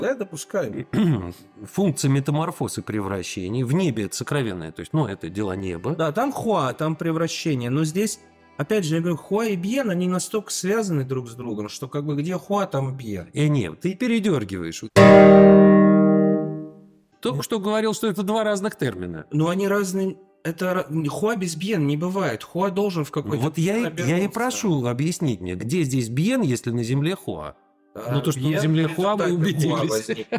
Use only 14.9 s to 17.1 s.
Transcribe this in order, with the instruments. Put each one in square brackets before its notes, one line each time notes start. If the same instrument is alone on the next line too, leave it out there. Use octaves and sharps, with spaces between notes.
[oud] D#3 G3